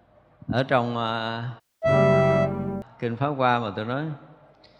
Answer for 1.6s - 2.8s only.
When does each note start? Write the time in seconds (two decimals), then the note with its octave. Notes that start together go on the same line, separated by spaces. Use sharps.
1.84 F#1 G3 E5